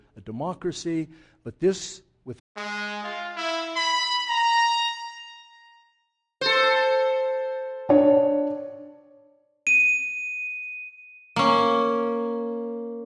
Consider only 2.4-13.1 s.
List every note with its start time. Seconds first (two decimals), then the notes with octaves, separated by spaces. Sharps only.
2.57 G#3
3.03 F4
3.37 E4
3.76 B5
4.28 A#5
6.41 A4 C5
7.89 D4 C#5
9.67 D#7
11.36 A#3 C#4